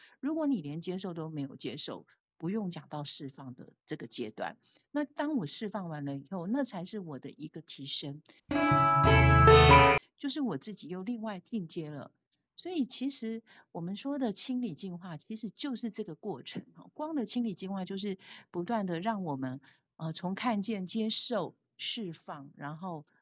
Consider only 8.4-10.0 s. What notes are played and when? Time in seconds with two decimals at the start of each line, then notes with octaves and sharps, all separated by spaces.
8.51 C#4 D4 E4
8.71 C#3
9.04 D#2 C3 D#3 C#4 E4 A4
9.47 A3 B3 A4
9.69 C#3 B5 D7